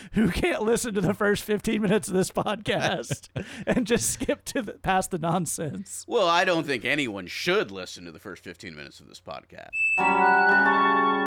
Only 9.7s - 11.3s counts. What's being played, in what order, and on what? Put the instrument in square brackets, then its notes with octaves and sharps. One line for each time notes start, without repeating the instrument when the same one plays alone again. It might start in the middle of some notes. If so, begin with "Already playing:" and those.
[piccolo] E7
[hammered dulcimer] F#3 G3 C#4
[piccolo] F#6
[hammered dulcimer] C#3 G3
[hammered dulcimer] A5 [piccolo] C#6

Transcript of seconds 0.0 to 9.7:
who can't listen to the first 15 minutes of this podcast and just skip to the, past the nonsense. Well, I don't think anyone should listen to the first 15 minutes of this podcast.